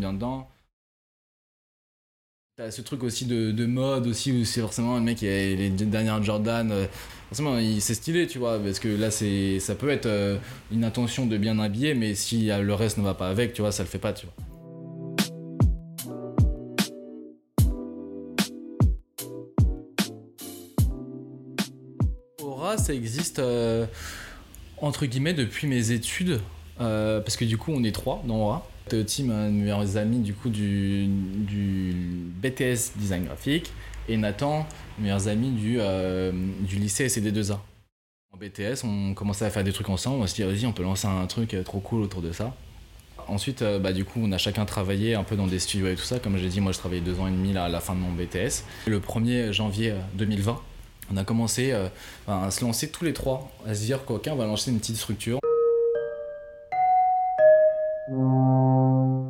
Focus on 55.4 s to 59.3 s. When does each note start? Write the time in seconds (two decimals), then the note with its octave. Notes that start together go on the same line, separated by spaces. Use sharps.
55.43 A#4
55.95 D5
56.72 F#5
57.38 D#5
58.09 C3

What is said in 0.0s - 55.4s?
bien dedans. T'as ce truc aussi de, de, mode aussi où c'est forcément un mec qui a les dernières Jordan. Euh, forcément, c'est stylé, tu vois, parce que là, c'est, ça peut être euh, une intention de bien habiller, mais si le reste ne va pas avec, tu vois, ça le fait pas, tu vois. Aura, ça existe euh, entre guillemets depuis mes études, parce que du coup, on est trois dans Aura. Tim, de mes meilleurs amis du coup du, BTS design graphique, et Nathan, meilleurs amis du, euh, du lycée SCD2A. En BTS, on commençait à faire des trucs ensemble, on s'est dit vas-y, on peut lancer un truc euh, trop cool autour de ça. Ensuite, euh, bah, du coup, on a chacun travaillé un peu dans des studios et tout ça. Comme j'ai dit, moi, je travaillais deux ans et demi là, à la fin de mon BTS. Le 1er janvier 2020, on a commencé à se lancer tous les trois, à se dire qu'aucun va lancer une petite structure,